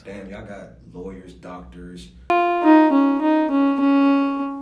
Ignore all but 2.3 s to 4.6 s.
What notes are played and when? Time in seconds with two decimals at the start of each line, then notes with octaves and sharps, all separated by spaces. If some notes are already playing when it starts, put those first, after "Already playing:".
Already playing: F4
2.63 D#4
2.92 C#4
3.22 D#4
3.51 C#4
3.80 C#4